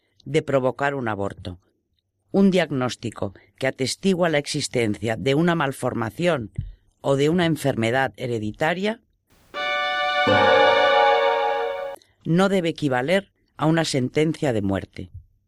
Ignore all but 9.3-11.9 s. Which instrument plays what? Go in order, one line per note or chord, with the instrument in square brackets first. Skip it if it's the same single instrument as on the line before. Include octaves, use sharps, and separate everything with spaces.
[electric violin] D5 F#5
[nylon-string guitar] D4 C5 [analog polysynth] A#4 G#5 [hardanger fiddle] C#5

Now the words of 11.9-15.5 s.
no debe equivaler a una sentencia de muerte.